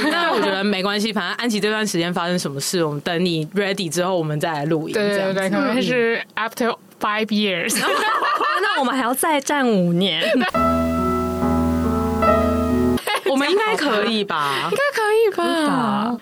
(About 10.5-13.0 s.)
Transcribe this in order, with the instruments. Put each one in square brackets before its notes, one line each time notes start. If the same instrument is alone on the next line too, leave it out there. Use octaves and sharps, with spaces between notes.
[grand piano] E2 E5
F#3
E2
A3
E5
E2 D#5
B2